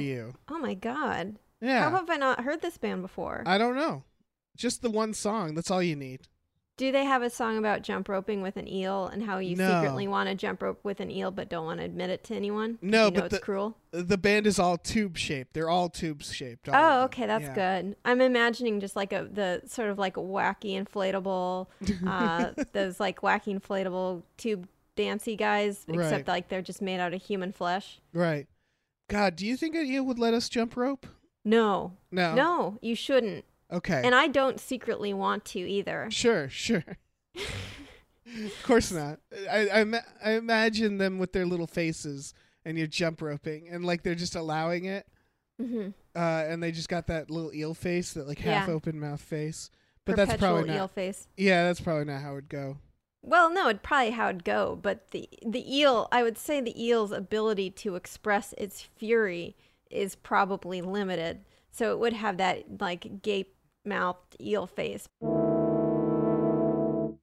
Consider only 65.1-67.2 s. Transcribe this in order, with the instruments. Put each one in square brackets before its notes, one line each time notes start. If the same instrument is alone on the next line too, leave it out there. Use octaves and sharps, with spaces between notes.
[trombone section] D2 D#3 A3 B3 E4